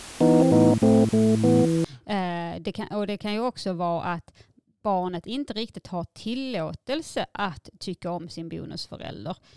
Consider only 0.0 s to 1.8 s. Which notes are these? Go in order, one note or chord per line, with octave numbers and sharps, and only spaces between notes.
E3 B3 D#4
C4
A2 B3 D#4
A2 A3 C4
A2 A3
E3 B3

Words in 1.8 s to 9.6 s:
Eh, det kan, och det kan ju också vara att barnet inte riktigt har tillåtelse att tycka om sin bonusförälder.